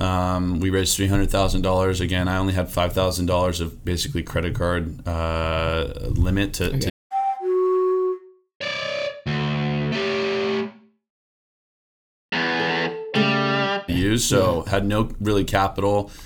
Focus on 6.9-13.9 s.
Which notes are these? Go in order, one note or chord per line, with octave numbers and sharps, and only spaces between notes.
G5
F#4
C#5 D5
D2
A3 G4
E2 B3
A4
C#3 G3 A3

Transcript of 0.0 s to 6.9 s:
Um, we raised three hundred thousand dollars. Again, I only had five thousand dollars of basically credit card uh, limit to, to